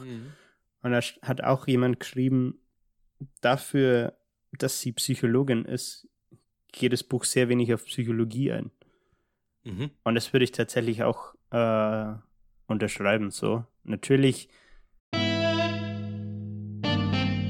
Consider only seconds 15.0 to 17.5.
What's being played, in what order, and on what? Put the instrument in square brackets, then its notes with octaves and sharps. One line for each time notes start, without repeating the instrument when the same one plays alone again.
[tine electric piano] G#2 E3 G#3 B3 [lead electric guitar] E4
[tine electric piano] A1 G2 D#3 G3 A#3 [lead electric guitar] D4
[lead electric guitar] C4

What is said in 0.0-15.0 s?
Mhm. Und da hat auch jemand geschrieben, dafür, dass sie Psychologin ist, geht das Buch sehr wenig auf Psychologie ein. Mhm. Und das würde ich tatsächlich auch äh, unterschreiben. So, natürlich